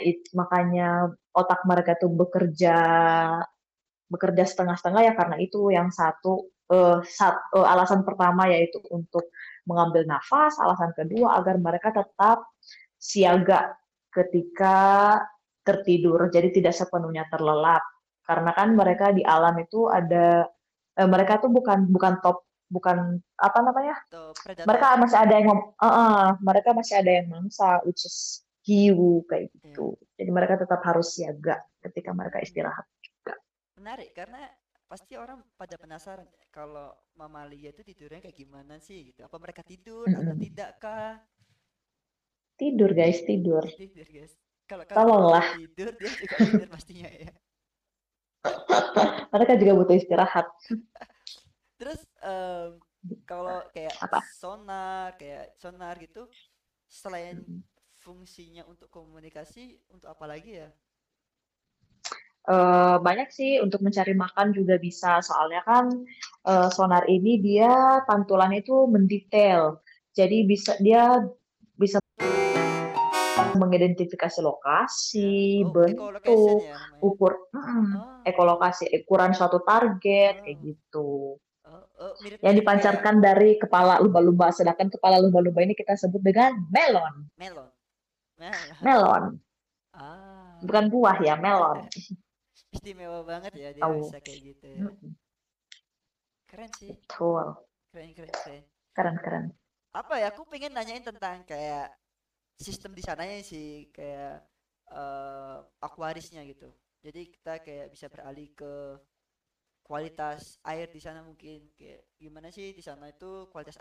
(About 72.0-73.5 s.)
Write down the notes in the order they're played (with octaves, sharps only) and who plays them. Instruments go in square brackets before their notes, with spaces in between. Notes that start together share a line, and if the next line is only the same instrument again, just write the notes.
[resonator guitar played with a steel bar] E3 [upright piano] G3 F#4 C7 [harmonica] A#3 [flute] B4
[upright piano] G4
[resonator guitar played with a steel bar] E3 C#4 E4
A5 A#5
[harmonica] D#4 F#4 [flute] C5
[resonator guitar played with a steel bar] A#2 [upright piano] G3 F#5 C#6